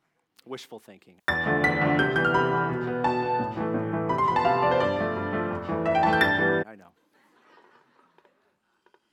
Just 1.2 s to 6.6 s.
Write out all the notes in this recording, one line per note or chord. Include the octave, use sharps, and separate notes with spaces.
E2 A6
D3 F3 A3
E2 B6
D3 F3 A3
C3 G6
E3 B3 G6
F6
C3 B5
E3 B3
B2
B3
B2 A5
B3
A2
E3 A3
A2
E3 A3
C3 B5
C6
F3 B3 A5 B5
C3 F5
F3 B3 D5
C5
G2 D5
F3 A3
G2
F3 A3
F2
E3 A3
F2 E5
G5
E3 A3 A5
G6
G2 A6
E3 G3 B3